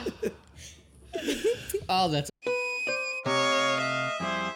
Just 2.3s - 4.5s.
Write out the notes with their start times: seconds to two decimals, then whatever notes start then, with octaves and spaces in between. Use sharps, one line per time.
2.47 B4 D#7
2.87 C5 D5
3.26 C3 A3 C#5 D#5 F5
3.82 E5
4.20 F2 G3 E4 G#4 C5